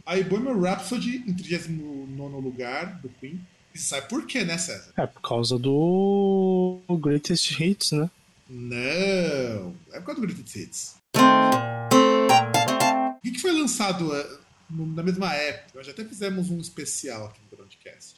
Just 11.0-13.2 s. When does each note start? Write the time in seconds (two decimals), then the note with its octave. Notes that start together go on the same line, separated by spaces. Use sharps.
11.14 D#3 A3 C4
11.52 A#2
11.91 A3 C4
12.29 A#2 G5 A#5
12.54 F5 A5
12.68 A3 C4
12.80 F5 A5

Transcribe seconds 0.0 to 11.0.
Aí Bohemian Rhapsody em 39 lugar do Queen. E sabe por quê, né, César? É por causa do Greatest Hits, né? Não, é por causa do Greatest Hits.